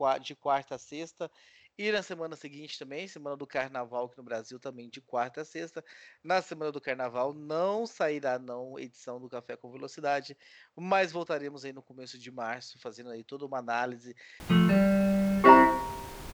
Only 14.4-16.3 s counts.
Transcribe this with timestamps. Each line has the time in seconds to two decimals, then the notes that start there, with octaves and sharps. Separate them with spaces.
14.50 F3 A3
14.69 G3
15.44 C4 E4 G4 C5 E5 A#5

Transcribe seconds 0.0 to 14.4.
de quarta a sexta, e na semana seguinte também, semana do carnaval aqui no Brasil também, de quarta a sexta. Na semana do carnaval não sairá não edição do Café com Velocidade, mas voltaremos aí no começo de março, fazendo aí toda uma análise